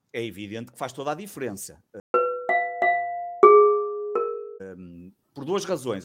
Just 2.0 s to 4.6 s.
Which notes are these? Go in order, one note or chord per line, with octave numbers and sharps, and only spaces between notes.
B4
F5
F5
G#4
A#4